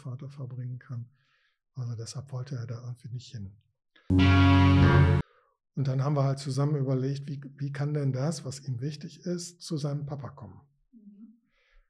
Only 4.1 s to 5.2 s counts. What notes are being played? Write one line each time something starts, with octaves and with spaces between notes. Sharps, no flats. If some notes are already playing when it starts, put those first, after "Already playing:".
Already playing: F#2
C#3
F2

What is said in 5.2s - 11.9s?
Und dann haben wir halt zusammen überlegt, wie, wie kann denn das, was ihm wichtig ist, zu seinem Papa kommen. Mhm.